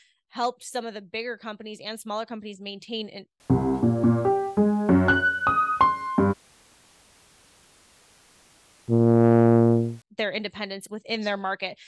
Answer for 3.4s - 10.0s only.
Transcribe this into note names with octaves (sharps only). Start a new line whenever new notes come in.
C2
A#2
A#2
G4
G#3
F#2
F#6
D#6
C6
G2
A#2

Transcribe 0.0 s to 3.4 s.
helped some of the bigger companies and smaller companies maintain in,